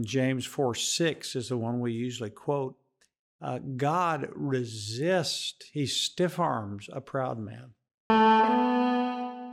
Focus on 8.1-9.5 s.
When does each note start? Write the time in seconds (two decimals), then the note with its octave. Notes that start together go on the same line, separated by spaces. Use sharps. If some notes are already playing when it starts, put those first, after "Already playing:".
Already playing: A3
8.47 B3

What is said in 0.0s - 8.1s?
James 4 6 is the one we usually quote. Uh, God resists, he stiff arms a proud man,